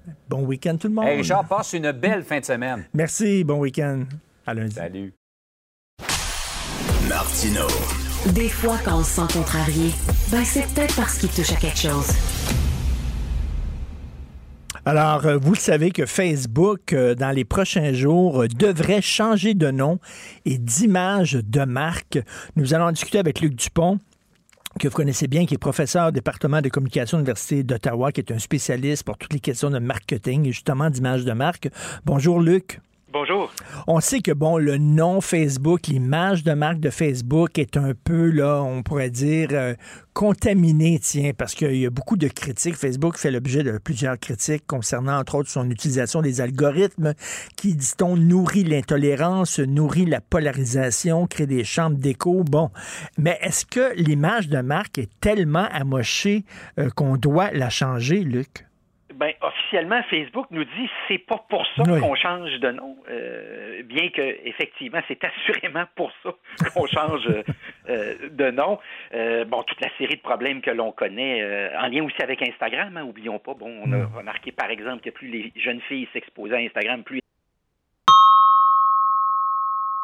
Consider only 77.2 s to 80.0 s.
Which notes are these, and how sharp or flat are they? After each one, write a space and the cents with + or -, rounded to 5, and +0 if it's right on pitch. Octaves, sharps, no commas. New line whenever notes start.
C#6 -40 E6 -45